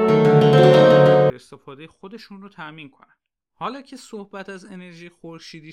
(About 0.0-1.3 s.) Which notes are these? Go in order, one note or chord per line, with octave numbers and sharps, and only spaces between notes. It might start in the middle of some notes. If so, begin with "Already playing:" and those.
Already playing: F#3 A3 A4
D#3
D3
D3
F#3 C4
D4
A#3 D#4
D3
D3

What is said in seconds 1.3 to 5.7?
استفاده خودشون رو تأمین کنن. حالا که صحبت از انرژی خورشیدی